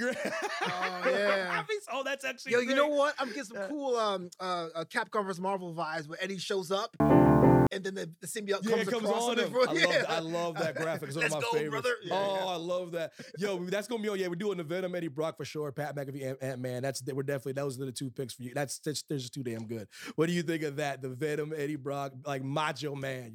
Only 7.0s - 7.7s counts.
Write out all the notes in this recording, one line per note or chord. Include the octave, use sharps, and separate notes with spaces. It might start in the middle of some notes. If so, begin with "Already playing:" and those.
Already playing: D2
C3 F3 D4
D2
C3 F3 D4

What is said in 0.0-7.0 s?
be great. Oh, yeah. oh, that's actually Yo, you know what? I'm getting some cool um uh, uh Capcom vs Marvel vibes where Eddie shows up